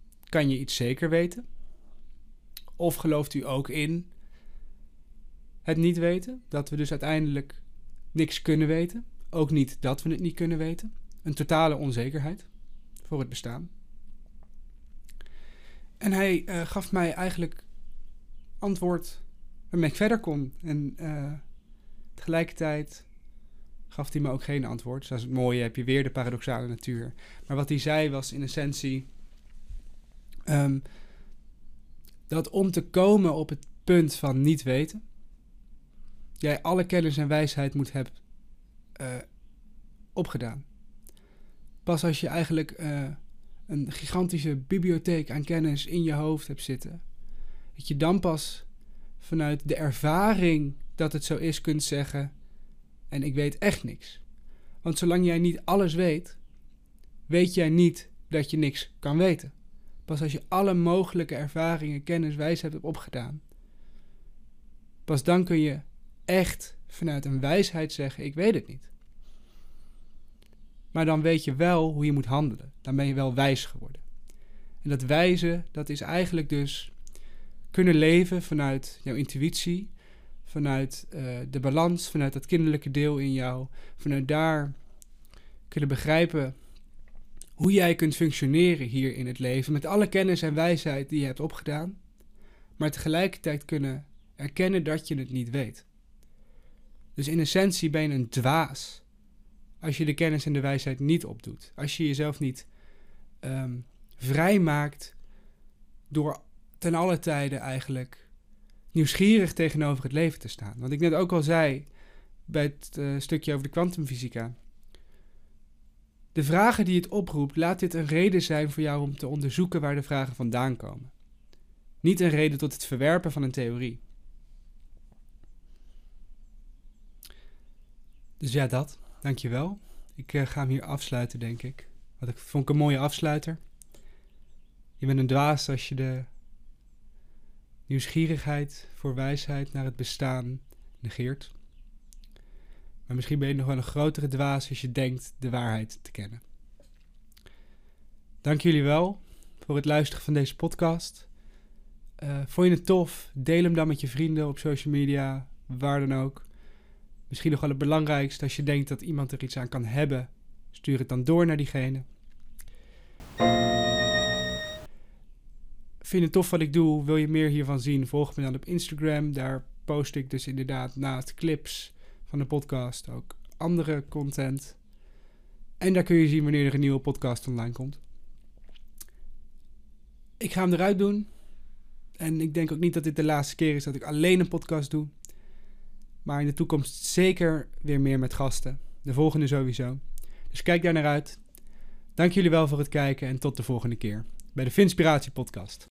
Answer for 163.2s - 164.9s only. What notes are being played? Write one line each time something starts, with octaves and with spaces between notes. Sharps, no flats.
B1 A#2 F4 C5 D#5 A#6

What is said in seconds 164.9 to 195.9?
Vind het tof wat ik doe? Wil je meer hiervan zien? Volg me dan op Instagram. Daar post ik dus inderdaad naast clips van de podcast ook andere content. En daar kun je zien wanneer er een nieuwe podcast online komt. Ik ga hem eruit doen. En ik denk ook niet dat dit de laatste keer is dat ik alleen een podcast doe. Maar in de toekomst zeker weer meer met gasten. De volgende sowieso. Dus kijk daar naar uit. Dank jullie wel voor het kijken en tot de volgende keer bij de Vinspiratie Podcast.